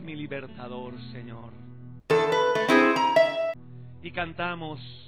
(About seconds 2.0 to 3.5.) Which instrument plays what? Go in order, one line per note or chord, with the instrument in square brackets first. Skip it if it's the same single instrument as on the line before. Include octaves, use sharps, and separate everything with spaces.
[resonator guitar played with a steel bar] E2 A4
B4
A3
C4 E4 G#4 C5
A#5
E5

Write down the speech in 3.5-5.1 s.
Y cantamos